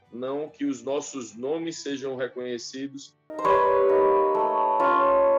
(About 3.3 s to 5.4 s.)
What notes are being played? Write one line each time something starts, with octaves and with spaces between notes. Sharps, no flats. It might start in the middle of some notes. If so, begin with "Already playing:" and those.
Already playing: D#4 A#4
C5
G3 B4 C#5
A#3 D#4
A3
C#4 F4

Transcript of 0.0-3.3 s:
Não que os nossos nomes sejam reconhecidos,